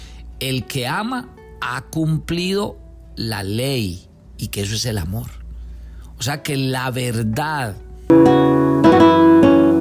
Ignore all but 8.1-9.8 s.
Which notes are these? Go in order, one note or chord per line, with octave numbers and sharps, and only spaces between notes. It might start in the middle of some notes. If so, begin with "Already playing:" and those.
Already playing: E2 C#3 E3
F#4
F#2 E3 E4
F#4
E4
C#4